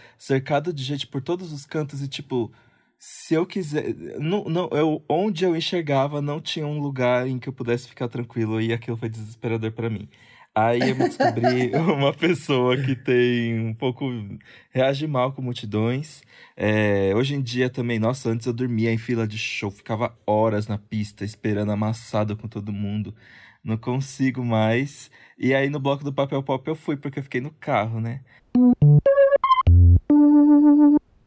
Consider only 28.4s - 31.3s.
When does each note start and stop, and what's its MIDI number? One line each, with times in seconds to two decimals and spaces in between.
28.55 28.73 59
28.82 28.98 50
29.06 29.36 73
29.44 29.61 84
29.67 29.96 41
30.10 30.97 62